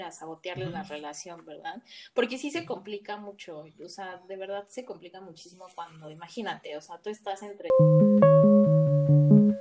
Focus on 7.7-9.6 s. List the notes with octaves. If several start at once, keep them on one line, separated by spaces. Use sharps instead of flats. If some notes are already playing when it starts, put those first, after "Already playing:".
Already playing: C5
D#3
G#3
D#3 C#5
G#3
D#3
D3
D3
G#3